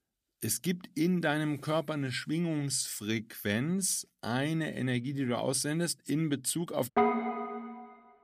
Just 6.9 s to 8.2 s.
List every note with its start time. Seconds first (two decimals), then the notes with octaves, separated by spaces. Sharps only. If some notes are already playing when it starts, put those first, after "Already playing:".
6.97 A#3 G#4 F#5 B5 D#6 C7